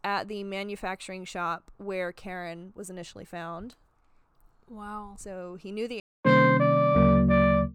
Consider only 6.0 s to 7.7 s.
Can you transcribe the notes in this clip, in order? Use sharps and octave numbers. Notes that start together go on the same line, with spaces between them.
C3 D#3 G3 A#3 C#4 C5
D5
D2 C#3 F#3 A#3
D5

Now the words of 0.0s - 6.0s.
at the manufacturing shop where Karen was initially found. Wow. So he knew the